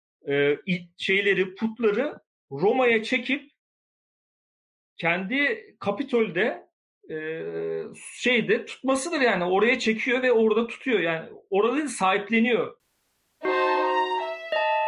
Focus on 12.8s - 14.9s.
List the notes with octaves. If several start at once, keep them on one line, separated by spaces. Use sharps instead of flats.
D#4 F#4 C5 A5
A#5
E5
D#5 A5